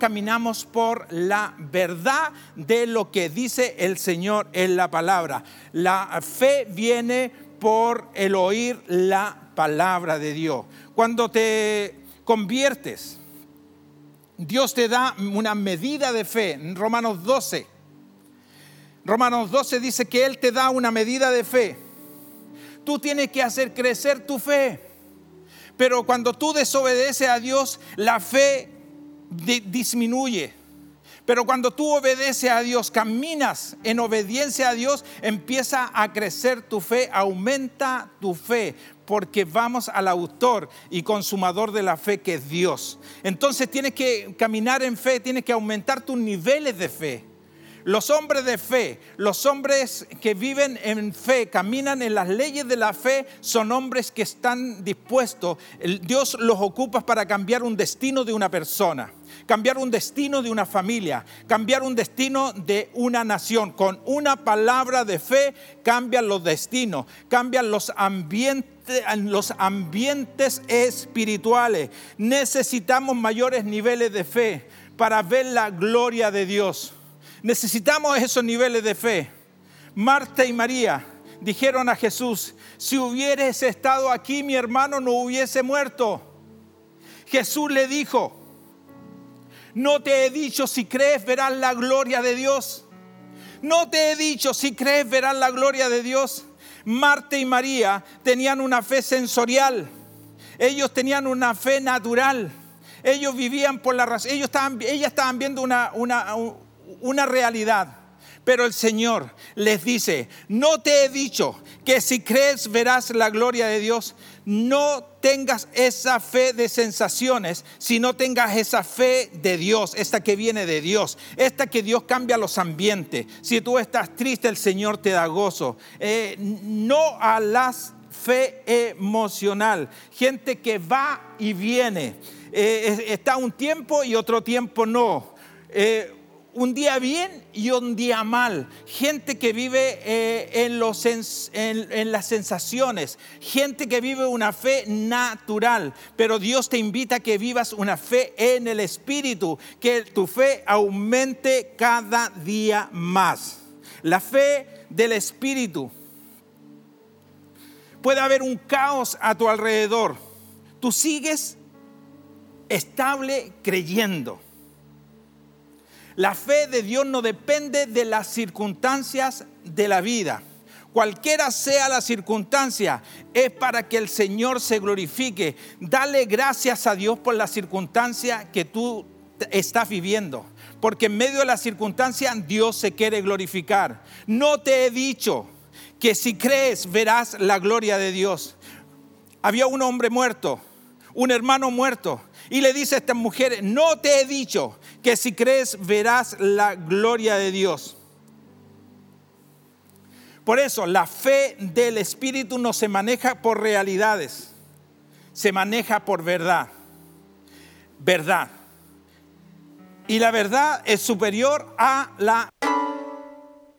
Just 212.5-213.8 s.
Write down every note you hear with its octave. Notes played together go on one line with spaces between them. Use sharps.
C#4 D4 A4 B5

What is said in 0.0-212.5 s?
caminamos por la verdad de lo que dice el Señor en la palabra. La fe viene por el oír la palabra de Dios. Cuando te conviertes, Dios te da una medida de fe. Romanos 12. Romanos 12 dice que Él te da una medida de fe. Tú tienes que hacer crecer tu fe. Pero cuando tú desobedeces a Dios, la fe disminuye. Pero cuando tú obedeces a Dios, caminas en obediencia a Dios, empieza a crecer tu fe, aumenta tu fe, porque vamos al autor y consumador de la fe que es Dios. Entonces tienes que caminar en fe, tienes que aumentar tus niveles de fe. Los hombres de fe, los hombres que viven en fe, caminan en las leyes de la fe, son hombres que están dispuestos. Dios los ocupa para cambiar un destino de una persona, cambiar un destino de una familia, cambiar un destino de una nación. Con una palabra de fe cambian los destinos, cambian los ambientes los ambientes espirituales. Necesitamos mayores niveles de fe para ver la gloria de Dios. Necesitamos esos niveles de fe. Marta y María dijeron a Jesús, si hubieras estado aquí mi hermano no hubiese muerto. Jesús le dijo, no te he dicho si crees verás la gloria de Dios. No te he dicho si crees verás la gloria de Dios. Marta y María tenían una fe sensorial. Ellos tenían una fe natural. Ellos vivían por la razón. Ellos estaban, ellas estaban viendo una, una, una realidad. Pero el Señor les dice, no te he dicho que si crees verás la gloria de Dios. No tengas esa fe de sensaciones, sino tengas esa fe de Dios, esta que viene de Dios, esta que Dios cambia los ambientes. Si tú estás triste, el Señor te da gozo. Eh, no a la fe emocional, gente que va y viene. Eh, está un tiempo y otro tiempo no. Eh, un día bien y un día mal. Gente que vive eh, en, los, en, las sensaciones. Gente que vive una fe natural. Pero Dios te invita a que vivas una fe en el Espíritu. Que tu fe aumente cada día más. La fe del Espíritu. Puede haber un caos a tu alrededor. Tú sigues estable creyendo. La fe de Dios no depende de las circunstancias de la vida. Cualquiera sea la circunstancia, es para que el Señor se glorifique. Dale gracias a Dios por la circunstancia que tú estás viviendo. Porque en medio de la circunstancia Dios se quiere glorificar. No te he dicho que si crees verás la gloria de Dios. Había un hombre muerto, un hermano muerto, y le dice a estas mujeres, no te he dicho que si crees verás la gloria de Dios. Por eso la fe del Espíritu no se maneja por realidades, se maneja por verdad. Verdad. Y la verdad es superior a la